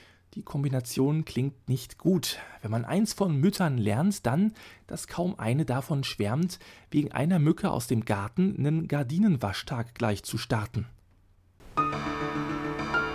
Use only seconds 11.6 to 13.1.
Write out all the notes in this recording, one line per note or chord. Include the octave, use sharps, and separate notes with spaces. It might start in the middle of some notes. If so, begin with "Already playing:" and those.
D3 D#6
D2
D3
D3
D3
D3
D3
D2
F6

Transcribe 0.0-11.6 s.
die Kombination klingt nicht gut. Wenn man eins von Müttern lernt, dann, dass kaum eine davon schwärmt, wegen einer Mücke aus dem Garten nen Gardinenwaschtag gleich zu starten.